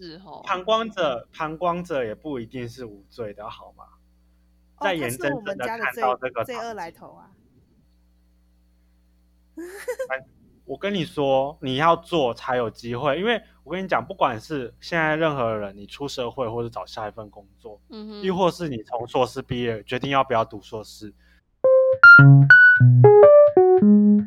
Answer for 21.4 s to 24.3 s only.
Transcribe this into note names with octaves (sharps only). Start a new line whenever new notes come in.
C5
F6
C#3
F#6
B2
G#4
D5
F#4
G#3